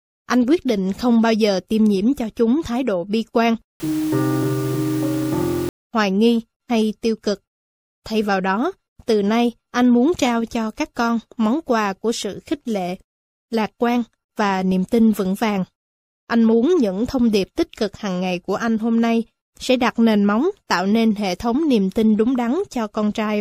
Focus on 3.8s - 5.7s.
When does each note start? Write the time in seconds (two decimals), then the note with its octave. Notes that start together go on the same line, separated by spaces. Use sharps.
3.82 D#3
4.12 C3
4.42 C3
4.73 D#3
5.02 C#4
5.32 F2